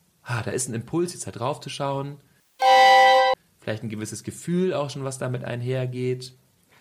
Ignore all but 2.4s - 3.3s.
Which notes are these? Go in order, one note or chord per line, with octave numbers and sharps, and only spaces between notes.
C5 G5 B5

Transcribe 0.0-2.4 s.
ah, da ist ein Impuls, jetzt da drauf zu schauen,